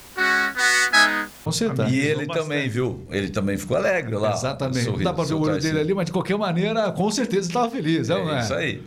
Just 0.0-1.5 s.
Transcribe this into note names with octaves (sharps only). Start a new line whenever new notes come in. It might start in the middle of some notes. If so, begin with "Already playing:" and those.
G#3 C#4 F#4
B3 F#4
G#3 B3 D#4 E5 G#5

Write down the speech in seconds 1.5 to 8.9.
consertar. E ele bastante. também, viu? Ele também ficou alegre lá. Exatamente. sorriso, não dá para ver o olho Tarcísio. dele ali, mas de qualquer maneira, com certeza estava feliz, é, É não é? isso aí.